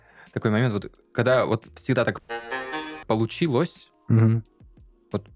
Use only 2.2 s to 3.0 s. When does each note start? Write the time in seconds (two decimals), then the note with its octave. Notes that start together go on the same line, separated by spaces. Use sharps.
2.29 A#2
2.51 C3
2.72 D#3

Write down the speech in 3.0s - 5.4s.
получилось, вот